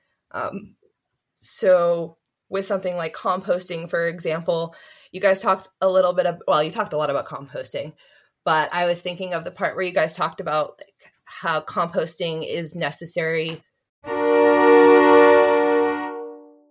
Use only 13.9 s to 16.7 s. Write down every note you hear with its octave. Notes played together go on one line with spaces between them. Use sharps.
D4 F#4 A#4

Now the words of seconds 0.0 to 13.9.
um, so with something like composting, for example, you guys talked a little bit of, well, you talked a lot about composting, but I was thinking of the part where you guys talked about like, how composting is necessary